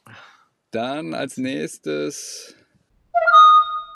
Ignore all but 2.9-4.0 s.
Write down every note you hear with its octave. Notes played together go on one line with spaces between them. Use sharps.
F5
E5
F6
D#6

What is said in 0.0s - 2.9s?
Dann als nächstes